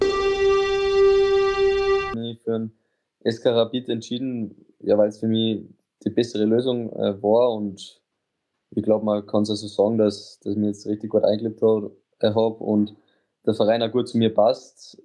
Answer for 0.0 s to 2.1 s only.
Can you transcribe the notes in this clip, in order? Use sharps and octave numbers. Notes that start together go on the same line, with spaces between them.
G4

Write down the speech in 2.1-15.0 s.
ich mich für einen SK Rapid entschieden, ja, weil es für mich die bessere Lösung äh, war und ich glaube, man kann es also sagen, dass, dass ich mich jetzt richtig gut eingelebt habe äh, und der Verein auch gut zu mir passt.